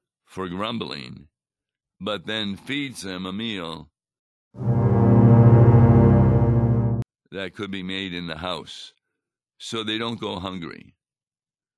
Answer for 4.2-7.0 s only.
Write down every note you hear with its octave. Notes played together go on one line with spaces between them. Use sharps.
C2 G2 A#2